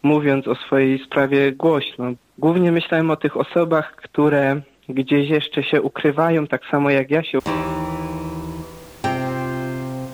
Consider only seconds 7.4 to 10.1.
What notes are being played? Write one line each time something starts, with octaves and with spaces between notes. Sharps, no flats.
D#2 E3 G4
C3 F4 C5 G5